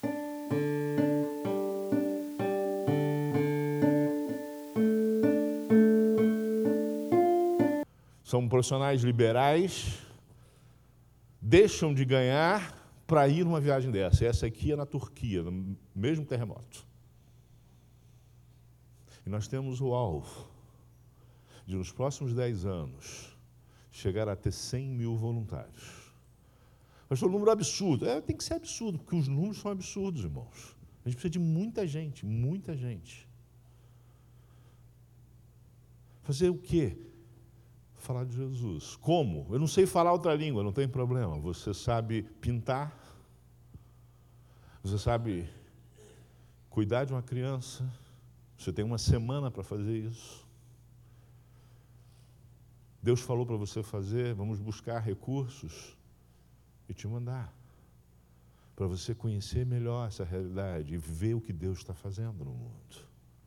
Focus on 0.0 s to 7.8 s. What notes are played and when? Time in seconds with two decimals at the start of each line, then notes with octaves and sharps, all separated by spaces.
0.03 D4
0.51 D3
0.98 D4
1.45 G3
1.92 D4
2.39 G3
2.87 D3
3.34 D3
3.82 D4
4.29 D4
4.76 A3
5.23 D4
5.70 A3
6.18 A3
6.65 D4
7.12 F4
7.59 D4